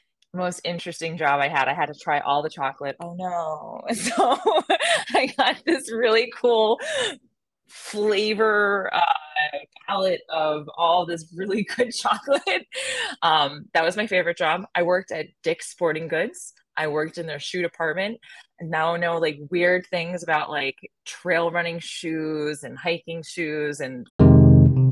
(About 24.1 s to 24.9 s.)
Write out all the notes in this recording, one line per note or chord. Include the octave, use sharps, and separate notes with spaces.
F2 C3 D#3 G#3
C3